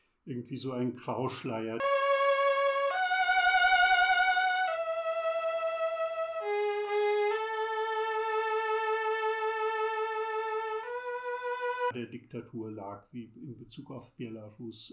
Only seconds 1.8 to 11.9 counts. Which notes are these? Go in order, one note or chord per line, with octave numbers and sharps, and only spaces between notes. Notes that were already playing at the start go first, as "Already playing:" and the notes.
Already playing: C#5
F#5
E5
G#4
G#4
A4
B4